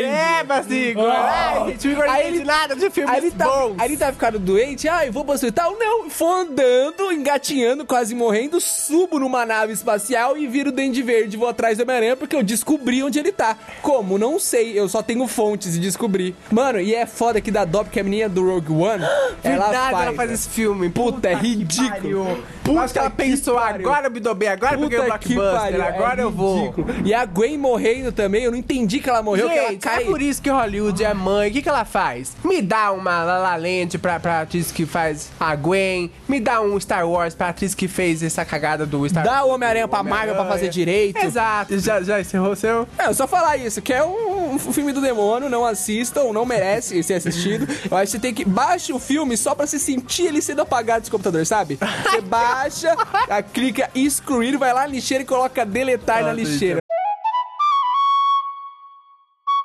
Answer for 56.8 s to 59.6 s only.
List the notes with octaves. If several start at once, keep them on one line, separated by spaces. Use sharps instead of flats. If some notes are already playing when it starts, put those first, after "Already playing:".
E5
F#5
G#5
A5
B5
D6
C#6
B5
C#6
C#6